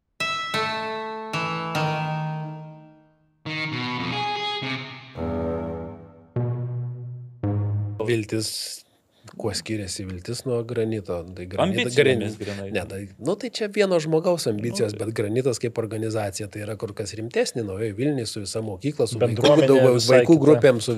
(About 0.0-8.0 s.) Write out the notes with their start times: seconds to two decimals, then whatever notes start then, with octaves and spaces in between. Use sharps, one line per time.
0.20 E5
0.54 A3
1.33 E3
1.75 D#3
3.46 D#3
3.72 B2
3.99 F2
4.12 G#4
4.36 G#4
4.63 C3
5.15 E2 G2
6.36 B2
7.43 G#2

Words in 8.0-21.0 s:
gal... viltis, kuo skiriasi viltis nuo granito? Tai Ambicijomis grynai. Ne, tai, nu, tai čia vieno žmogaus ambicijos, bet granitas kaip organizacija tai yra kur kas rimtesnė, naujoji Vilnius su visa mokykla, su vaikų, Bendruomenė daug, visai vaikų grupėm, su